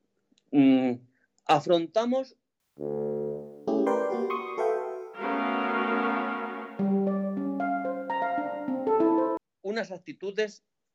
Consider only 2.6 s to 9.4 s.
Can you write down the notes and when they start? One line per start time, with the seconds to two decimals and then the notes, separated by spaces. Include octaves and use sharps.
2.79 D2
3.67 A3 C#4 E4 G4 G#4
3.86 A#4 B4 D5 G5 C6
4.10 A#3 F#4 G4
4.30 C6 C#6 D#6
4.57 F#4 A4 B4 E5 F5 G5
5.18 A3 B3 C#4 F#4 A#4 F5
6.79 G3
7.07 D5
7.37 C#4
7.60 F5
7.85 C5
8.10 A#5
8.22 F5
8.38 D4
8.68 C4
8.87 A4
9.00 E4
9.18 C5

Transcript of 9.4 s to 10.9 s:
unas actitudes